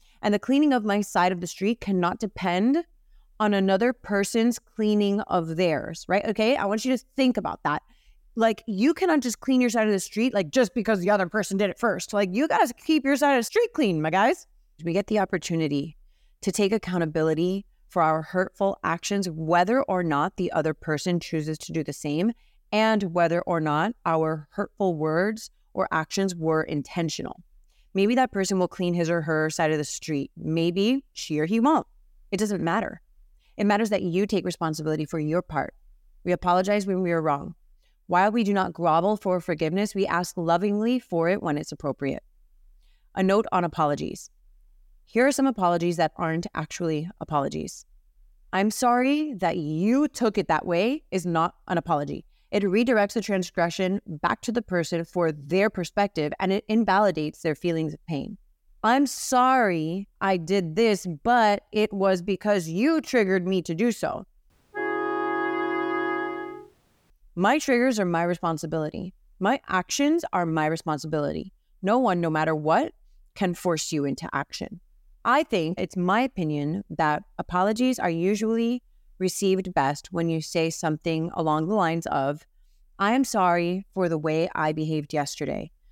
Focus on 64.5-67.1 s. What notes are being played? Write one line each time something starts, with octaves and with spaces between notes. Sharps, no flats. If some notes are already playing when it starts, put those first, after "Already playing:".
C#3 E4 F#4 G#4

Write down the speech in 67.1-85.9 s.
My triggers are my responsibility. My actions are my responsibility. No one, no matter what, can force you into action. I think it's my opinion that apologies are usually received best when you say something along the lines of, I am sorry for the way I behaved yesterday.